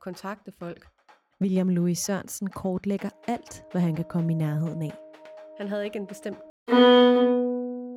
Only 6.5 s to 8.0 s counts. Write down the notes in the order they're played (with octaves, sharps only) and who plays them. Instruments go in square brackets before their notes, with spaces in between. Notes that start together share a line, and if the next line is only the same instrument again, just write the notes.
[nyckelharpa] B3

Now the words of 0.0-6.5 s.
kontakte folk. William Louis Sørensen kortlægger alt, hvad han kan komme i nærheden af. Han havde ikke en bestemt